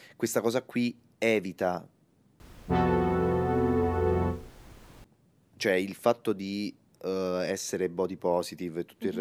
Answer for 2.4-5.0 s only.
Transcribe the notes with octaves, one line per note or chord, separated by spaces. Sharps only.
C2 F2 C3 B3 F#4 A4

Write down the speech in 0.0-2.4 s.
questa cosa qui evita,